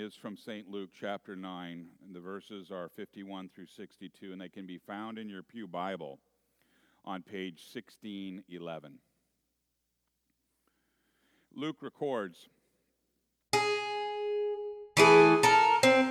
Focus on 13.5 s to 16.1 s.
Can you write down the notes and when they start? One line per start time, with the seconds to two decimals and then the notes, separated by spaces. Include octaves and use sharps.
13.53 G#4
14.97 E3 A3 G#4
15.43 A4 A#4
15.83 C4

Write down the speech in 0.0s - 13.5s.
is from St. Luke chapter 9, and the verses are 51 through 62, and they can be found in your Pew Bible on page 1611. Luke records